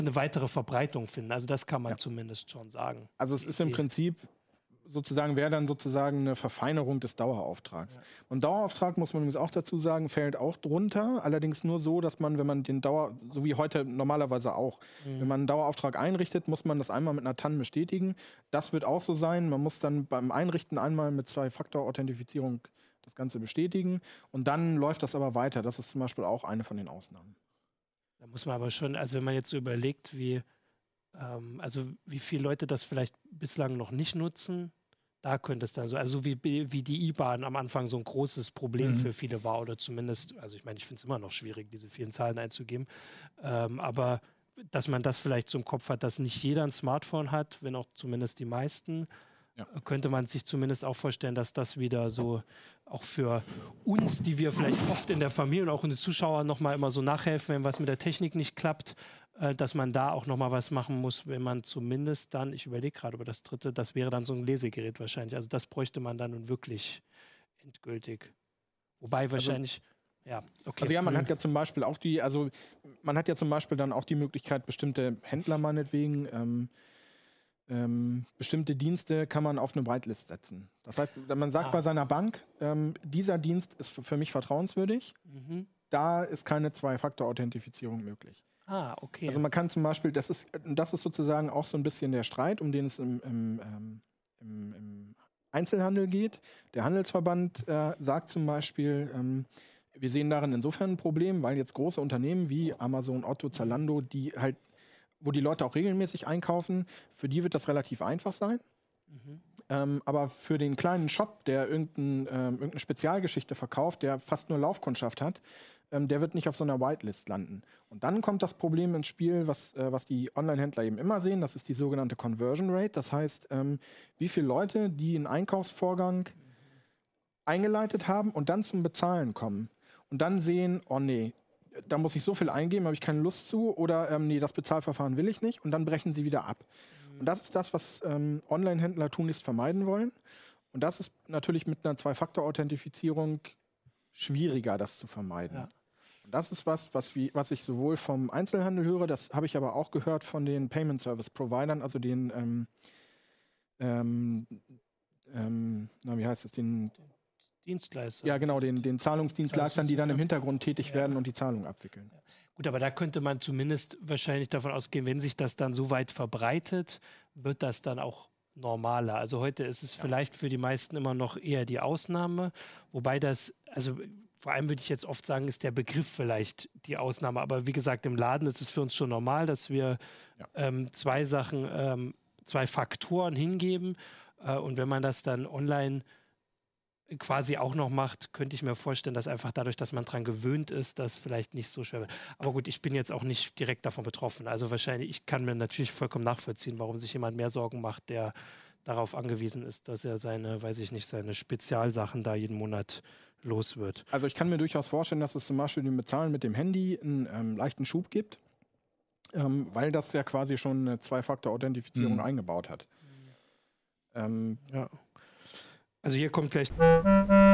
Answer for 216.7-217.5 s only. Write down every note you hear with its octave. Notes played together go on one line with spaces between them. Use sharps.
E3
G3
G3